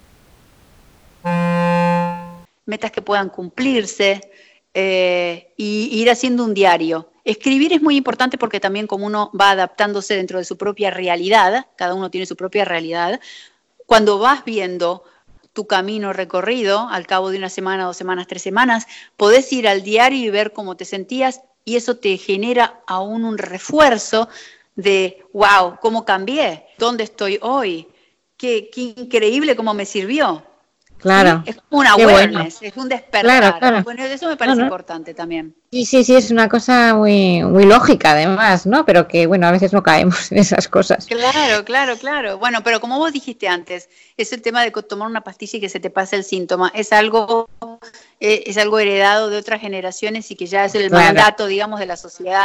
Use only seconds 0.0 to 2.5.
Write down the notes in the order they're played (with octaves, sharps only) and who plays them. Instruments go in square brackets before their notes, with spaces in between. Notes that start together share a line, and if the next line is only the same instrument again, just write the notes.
[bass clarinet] F3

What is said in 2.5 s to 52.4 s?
metas que puedan cumplirse, eh, y ir haciendo un diario. Escribir es muy importante porque también como uno va adaptándose dentro de su propia realidad, cada uno tiene su propia realidad, cuando vas viendo tu camino recorrido al cabo de una semana, dos semanas, tres semanas, podés ir al diario y ver cómo te sentías y eso te genera aún un refuerzo de, wow, ¿cómo cambié? ¿Dónde estoy hoy? Qué, qué increíble cómo me sirvió. Claro. Es como una awareness, es un despertar. Bueno, eso me parece importante también. Sí, sí, sí, es una cosa muy, muy lógica además, ¿no? Pero que, bueno, a veces no caemos en esas cosas. Claro, claro, claro. Bueno, pero como vos dijiste antes, es el tema de tomar una pastilla y que se te pase el síntoma. Es algo, eh, es algo heredado de otras generaciones y que ya es el mandato, digamos, de la sociedad